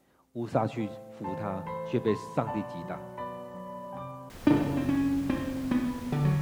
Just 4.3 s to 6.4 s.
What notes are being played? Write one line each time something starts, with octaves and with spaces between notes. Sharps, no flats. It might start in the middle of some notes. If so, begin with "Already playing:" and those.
F#2 C#3 D4
C4
C#4
C4
B3
D3
F#3